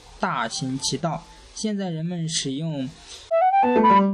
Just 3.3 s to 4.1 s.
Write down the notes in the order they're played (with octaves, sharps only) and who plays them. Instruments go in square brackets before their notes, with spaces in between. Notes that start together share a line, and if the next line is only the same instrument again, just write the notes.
[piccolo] E5
F#5
G5
[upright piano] B3 [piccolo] A5
[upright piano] A3
[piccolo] B5
[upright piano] G3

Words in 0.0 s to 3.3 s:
大行其道。现在人们使用